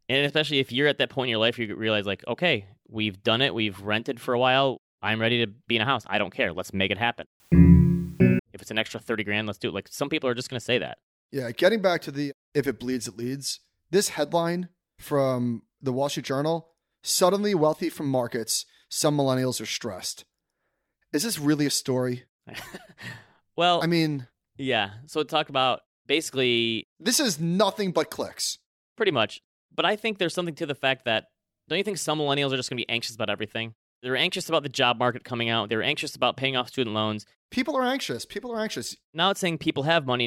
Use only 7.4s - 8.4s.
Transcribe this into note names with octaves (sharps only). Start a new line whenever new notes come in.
E2 C#3 F3
B2 F#3